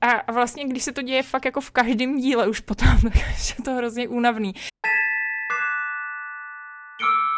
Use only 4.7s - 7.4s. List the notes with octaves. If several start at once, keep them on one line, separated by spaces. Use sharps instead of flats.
A5 G#6 A6 B6 D#7 E7
D6 F#6 G#6 C7 E7
D6 E6 F6 C#7 D7 G7